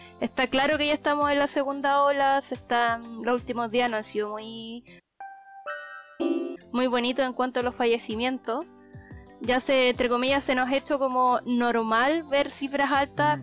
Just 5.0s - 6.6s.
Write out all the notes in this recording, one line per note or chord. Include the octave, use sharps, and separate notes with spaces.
G5
D5 E6 F#6 G6 A#6
C4 C#4 E4 F4 G4 D5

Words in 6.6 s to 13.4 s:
muy bonitos en cuanto a los fallecimientos. Ya se, entre comillas, se nos ha hecho como normal ver cifras altas, Mm.